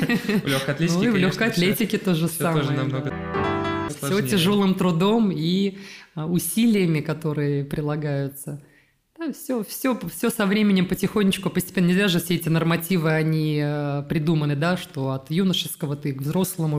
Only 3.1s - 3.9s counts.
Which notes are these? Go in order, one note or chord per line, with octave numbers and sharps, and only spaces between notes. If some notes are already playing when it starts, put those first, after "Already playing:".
Already playing: E2 E3 G3 B3
G2 D3 A3 G4
E4
E4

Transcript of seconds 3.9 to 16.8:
Все тяжелым трудом и а, усилиями, которые прилагаются. Все, все, все со временем потихонечку, постепенно. Нельзя же все эти нормативы, они э, придуманы, да, что от юношеского ты к взрослому,